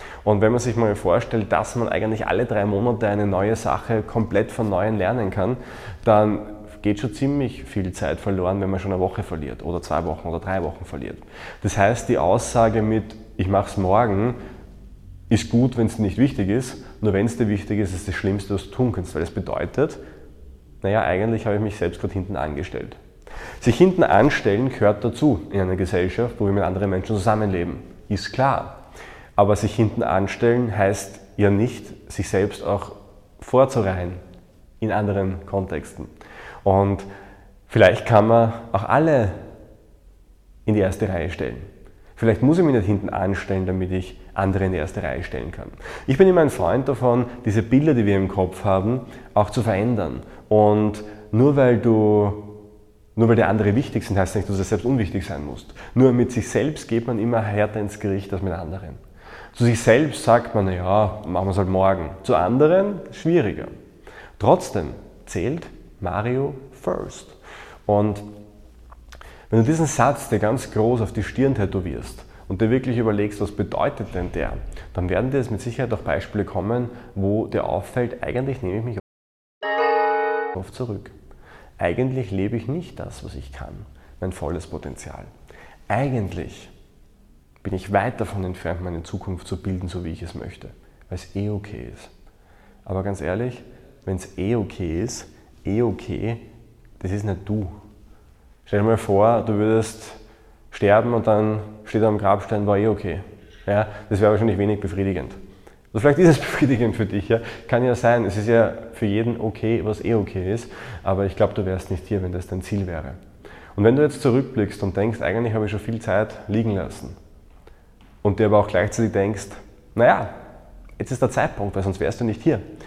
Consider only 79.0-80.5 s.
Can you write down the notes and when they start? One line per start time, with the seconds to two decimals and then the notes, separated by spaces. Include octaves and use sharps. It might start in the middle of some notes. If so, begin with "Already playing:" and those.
79.63 C#4 G#4 A4 D#5 A#5 C6
79.78 A4 A#4 D#5 F#5 A5 B5 D#6 A#6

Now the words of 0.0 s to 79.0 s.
Und wenn man sich mal vorstellt, dass man eigentlich alle drei Monate eine neue Sache komplett von Neuem lernen kann, dann geht schon ziemlich viel Zeit verloren, wenn man schon eine Woche verliert oder zwei Wochen oder drei Wochen verliert. Das heißt, die Aussage mit, ich mache es morgen, ist gut, wenn es nicht wichtig ist, nur wenn es dir wichtig ist, ist das Schlimmste, was du tun kannst, weil das bedeutet, naja, eigentlich habe ich mich selbst gerade hinten angestellt. Sich hinten anstellen gehört dazu in einer Gesellschaft, wo wir mit anderen Menschen zusammenleben. Ist klar. Aber sich hinten anstellen heißt ja nicht, sich selbst auch vorzureihen in anderen Kontexten. Und vielleicht kann man auch alle in die erste Reihe stellen. Vielleicht muss ich mich nicht hinten anstellen, damit ich andere in die erste Reihe stellen kann. Ich bin immer ein Freund davon, diese Bilder, die wir im Kopf haben, auch zu verändern. Und nur weil du nur weil die andere wichtig sind, heißt nicht, dass du selbst unwichtig sein musst. Nur mit sich selbst geht man immer härter ins Gericht als mit anderen. Zu sich selbst sagt man, ja, machen wir es halt morgen. Zu anderen schwieriger. Trotzdem zählt Mario first. Und wenn du diesen Satz dir ganz groß auf die Stirn tätowierst und dir wirklich überlegst, was bedeutet denn der, dann werden dir mit Sicherheit auch Beispiele kommen, wo dir auffällt, eigentlich nehme ich mich